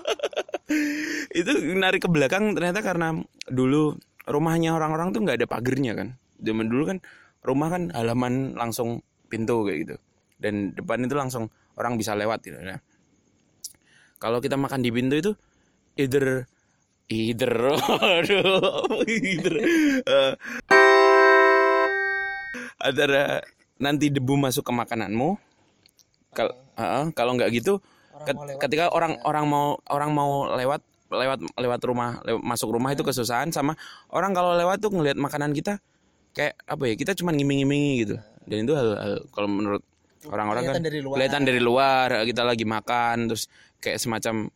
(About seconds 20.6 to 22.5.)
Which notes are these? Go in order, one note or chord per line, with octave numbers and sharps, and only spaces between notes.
E4 G4 C5 G6 A#6 C#7